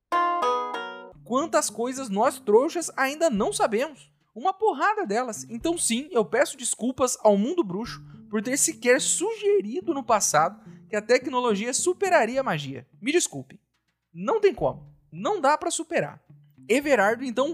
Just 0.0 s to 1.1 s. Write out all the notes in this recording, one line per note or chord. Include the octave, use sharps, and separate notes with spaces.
D#3 F4
B3 G#4
F#3 A#4